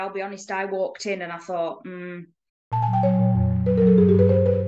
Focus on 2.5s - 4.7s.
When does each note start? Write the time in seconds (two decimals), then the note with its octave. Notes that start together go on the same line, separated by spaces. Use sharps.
2.72 A#2 A5
2.82 G#5
2.88 F#3
2.93 G5
3.03 F#3 C#5
3.19 A#2
3.35 F2
3.51 F#3
3.66 F#3 B4
3.78 F#3 A#4
3.87 A4
3.98 G2 G#4
4.09 G4
4.14 G2 B4
4.29 G2 C5
4.46 B4